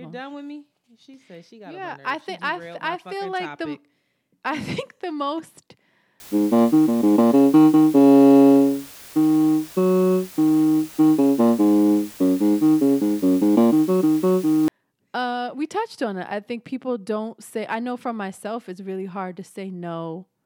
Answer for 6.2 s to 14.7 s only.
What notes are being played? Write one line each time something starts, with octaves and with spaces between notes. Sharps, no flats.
G#2
A#2
D#3
A#2
G#2
A#2
C#3
D#3
D#3
C#3
D#3
F#3
D#3
D#3
C#3
A#2
G#2
F#2
G#2
D#3
C#3
G#2
F#2
G#2
A#2
D#3
F#3
D#3
F#3
D#3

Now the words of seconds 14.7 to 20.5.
uh we touched on it. I think people don't say I know from myself it's really hard to say no